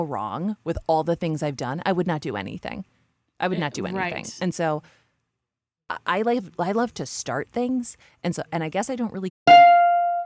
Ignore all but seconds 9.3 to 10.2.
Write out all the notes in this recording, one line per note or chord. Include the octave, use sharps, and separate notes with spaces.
F5